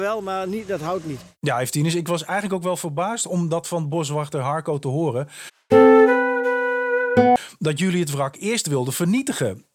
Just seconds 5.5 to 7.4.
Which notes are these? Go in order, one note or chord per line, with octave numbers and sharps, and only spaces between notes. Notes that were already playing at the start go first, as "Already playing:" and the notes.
C4 A4
B4
B4
B3